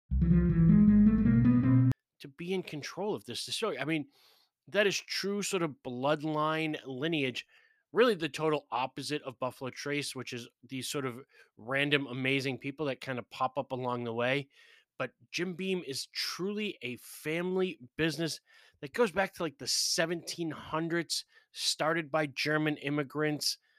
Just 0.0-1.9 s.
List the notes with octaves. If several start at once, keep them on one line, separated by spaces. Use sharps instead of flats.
C2
E3
F3
G#1 E3
G#3
G#1 G#3
A3
A3
B2 A#3
B3
B2 C4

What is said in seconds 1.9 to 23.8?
to be in control of this distillery. I mean, that is true sort of bloodline lineage really the total opposite of Buffalo Trace, which is these sort of random amazing people that kind of pop up along the way. But Jim Beam is truly a family business that goes back to like the 1700s, started by German immigrants,